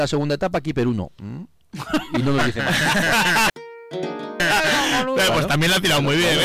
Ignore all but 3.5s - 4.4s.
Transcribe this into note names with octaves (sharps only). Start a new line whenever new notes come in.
A#4
E3 F#3
A#3 D4 D#4 G#4
G#3 D#4